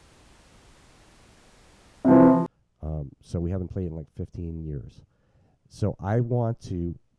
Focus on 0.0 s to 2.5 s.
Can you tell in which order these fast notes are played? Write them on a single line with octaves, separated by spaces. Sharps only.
C3 F3 E3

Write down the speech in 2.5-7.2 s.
Um, so we haven't played in like 15 years. So I want to